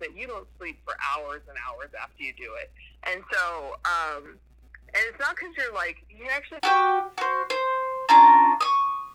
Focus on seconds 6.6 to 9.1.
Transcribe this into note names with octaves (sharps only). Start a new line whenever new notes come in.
F#4 G4 G5
F#4 C5
C5
C#4 D4 F4 A#5
C#6 D#6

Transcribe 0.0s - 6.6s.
that you don't sleep for hours and hours after you do it. And so, um, and it's not because you're like, you're actually